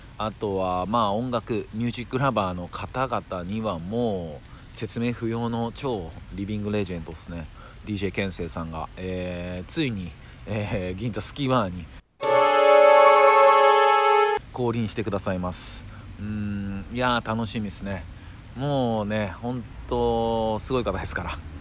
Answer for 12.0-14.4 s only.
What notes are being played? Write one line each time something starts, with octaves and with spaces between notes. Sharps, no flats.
D4 G#4 A4 C#5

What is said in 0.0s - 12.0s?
あとはまあ音楽ミュージックラバーの方々にはもう説明不要の超リビングレジェンドですね。DJ ケンセイさんが、えー、ついに、えー、銀座スキーバーに